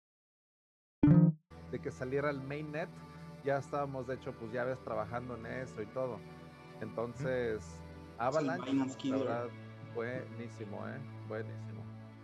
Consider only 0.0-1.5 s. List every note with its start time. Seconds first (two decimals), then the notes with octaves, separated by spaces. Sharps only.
1.03 D4
1.07 D3
1.11 F3
1.14 D#3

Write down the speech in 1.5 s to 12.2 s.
de que saliera el mainnet, ya estábamos, de hecho, pues ya ves, trabajando en eso y todo. Entonces, Avalanche, la verdad, buenísimo, ¿eh? Buenísimo.